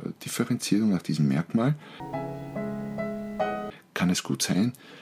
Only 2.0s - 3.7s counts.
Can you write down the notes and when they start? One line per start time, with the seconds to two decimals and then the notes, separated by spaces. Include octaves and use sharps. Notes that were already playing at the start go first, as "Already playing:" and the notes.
Already playing: C#3 E3 F#5 A#5
2.13 C#3 E5 G#5
2.56 G#3 E5
2.98 G#3 E5
3.40 G#3 D#5 F#5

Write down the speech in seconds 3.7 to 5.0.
kann es gut sein,